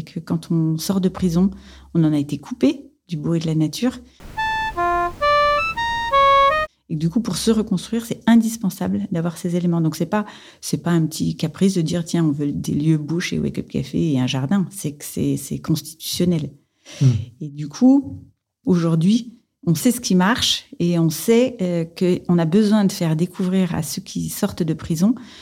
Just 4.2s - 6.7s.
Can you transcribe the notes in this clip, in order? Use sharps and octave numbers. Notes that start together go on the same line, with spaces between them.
A5
F4
D5
E6
A#5
C#5
D#5